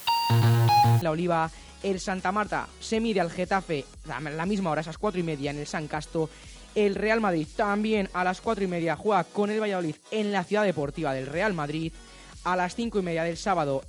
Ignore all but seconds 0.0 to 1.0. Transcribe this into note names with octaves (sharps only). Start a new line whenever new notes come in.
A#5
A#2
A#2
G#5
A#2